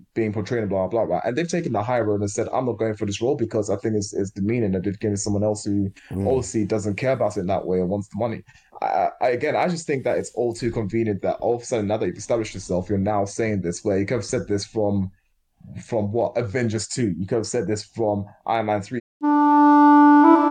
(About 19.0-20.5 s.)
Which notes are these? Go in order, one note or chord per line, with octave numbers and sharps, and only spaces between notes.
D4
E4
D4